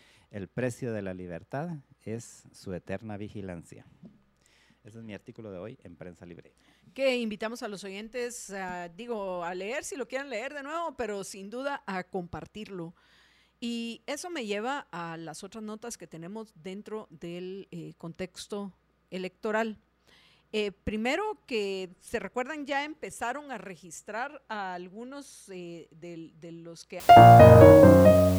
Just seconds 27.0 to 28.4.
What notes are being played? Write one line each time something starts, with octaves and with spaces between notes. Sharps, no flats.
F5
A#1
F#1 D#5
D#3 C#5
F#2 C5
F#2 D#5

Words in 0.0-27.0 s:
el precio de la libertad es su eterna vigilancia. Ese es mi artículo de hoy en Prensa Libre. Que invitamos a los oyentes, digo, a leer si lo quieren leer de nuevo, pero sin duda a compartirlo. Y eso me lleva a las otras notas que tenemos dentro del eh, contexto electoral. Eh, primero que se recuerdan ya empezaron a registrar a algunos eh, de, los que